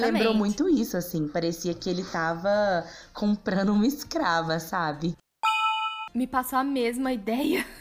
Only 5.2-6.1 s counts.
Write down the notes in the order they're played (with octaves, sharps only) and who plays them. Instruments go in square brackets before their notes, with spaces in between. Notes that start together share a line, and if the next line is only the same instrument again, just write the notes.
[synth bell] A5 E6 D#7 F#7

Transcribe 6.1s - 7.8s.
Me passou a mesma ideia.